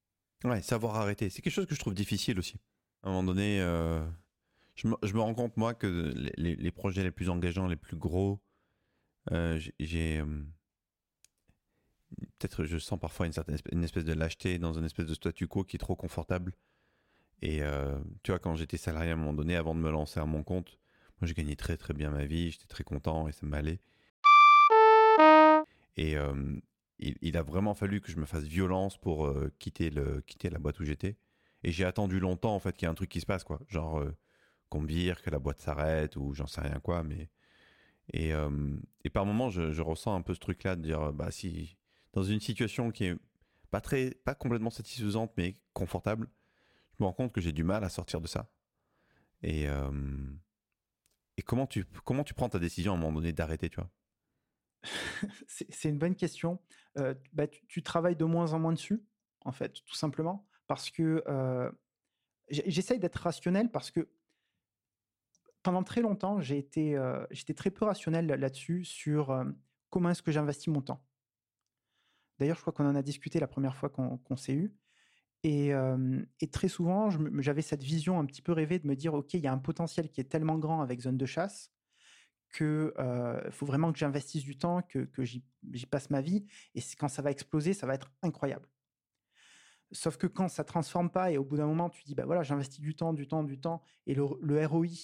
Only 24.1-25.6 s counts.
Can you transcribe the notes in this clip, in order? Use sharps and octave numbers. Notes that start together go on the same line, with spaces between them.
D6
A4
D#4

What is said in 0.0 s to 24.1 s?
Ouais, savoir arrêter. C'est quelque chose que je trouve difficile aussi. À un moment donné, euh, je, me, rends compte, moi, que les, projets les plus engageants, les plus gros, euh, j'ai. Euh, peut-être je sens parfois une certaine espèce, une espèce de lâcheté dans une espèce de statu quo qui est trop confortable. Et tu vois, quand j'étais salarié à un moment donné, avant de me lancer à mon compte, moi, j'ai gagné très très bien ma vie, j'étais très content et ça m'allait.